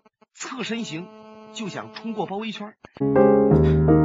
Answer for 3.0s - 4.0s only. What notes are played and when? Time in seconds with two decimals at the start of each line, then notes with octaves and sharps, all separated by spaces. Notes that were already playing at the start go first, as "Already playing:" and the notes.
Already playing: C#3 G#3 C#4
3.16 G#3 C#4 G4 C5
3.51 D#2
3.88 A#3 D#4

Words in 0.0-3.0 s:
侧身行就想冲过包围圈，